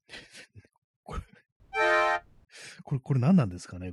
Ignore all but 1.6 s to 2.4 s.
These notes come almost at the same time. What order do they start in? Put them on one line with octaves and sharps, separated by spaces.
G5 A4 D#5 F4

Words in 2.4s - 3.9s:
これ、これ何なんですかね？